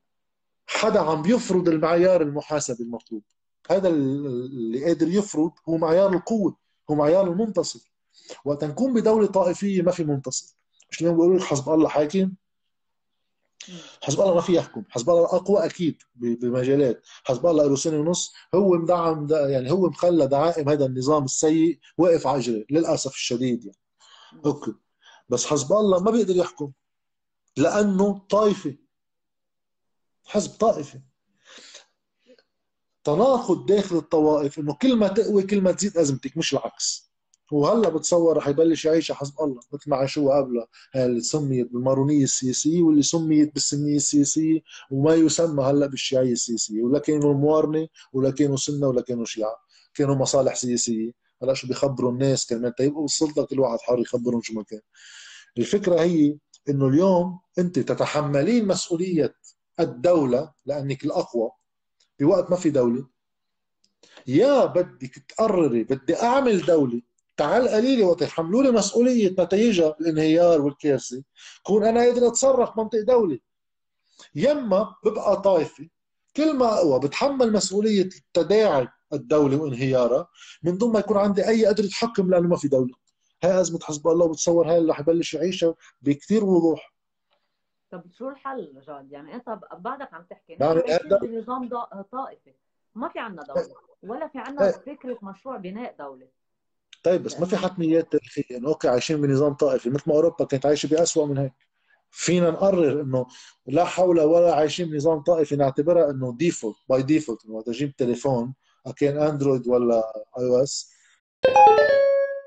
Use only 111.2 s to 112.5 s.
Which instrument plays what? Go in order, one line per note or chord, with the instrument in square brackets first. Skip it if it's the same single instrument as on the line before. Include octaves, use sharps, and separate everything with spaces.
[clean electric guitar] C5
G#5
A4
D5
C#5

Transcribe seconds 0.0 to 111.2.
حدا عم بيفرض المعيار المحاسبي المطلوب. هذا اللي قادر يفرض هو معيار القوة هو معيار المنتصر. وقت نكون بدولة طائفية ما في منتصر. مش اليوم بيقولوا لك حزب الله حاكم؟ حزب الله ما في يحكم. حزب الله أقوى أكيد بمجالات. حزب الله له سنة ونص. هو مدعم يعني هو مخلى دعائم هذا النظام السيء واقف على للأسف الشديد يعني. أوكي. بس حسب الله ما بيقدر يحكم لأنه طائفه حزب طائفي. تناقض داخل الطوائف إنه كل ما تقوي كل ما تزيد أزمتك مش العكس. وهلا بتصور رح يبلش يعيش حسب الله. مثل ما عاشوها قبلها اللي سميت بالمارونية السياسية واللي سميت بالسنية السياسية وما يسمى هلأ بالشيعيه السياسية. ولا كانوا موارنة ولا كانوا سنة ولا كانوا شيعة. كانوا مصالح سياسية. هلأ شو بيخبروا الناس كمان؟ يبقوا بالسلطه كل واحد حر يخبرهم شو ما كان. الفكرة هي إنه اليوم أنت تتحملين مسؤولية الدولة لأنك الأقوى. بوقت ما في دولة. يا بدك تقرري بدي أعمل دولة. تعال قليلي وقت يحملوا لي مسؤولية نتائجها الانهيار والكارثة. كون أنا قادر أتصرف منطق دولة. يما ببقى طائفة كل ما أقوى بتحمل مسؤولية تداعي الدولة وانهيارها. من دون ما يكون عندي أي قدرة حكم لأنه ما في دولة. هاي أزمة حزب الله وبتصور هاي اللي رح يبلش يعيشها بكثير وضوح. طب شو الحل جاد؟ يعني انت بعدك عم تحكي نحن بنظام طائفي. ما في عندنا دولة ولا في عندنا فكرة مشروع بناء دولة. طيب بس ما في حتميات تاريخية. يعني أوكي عايشين بنظام طائفي مثل ما أوروبا كانت عايشة باسوء من هيك. فينا نقرر إنه لا حول ولا عايشين بنظام طائفي نعتبرها إنه default by default إنه وقت أجيب تليفون كان أندرويد ولا iOS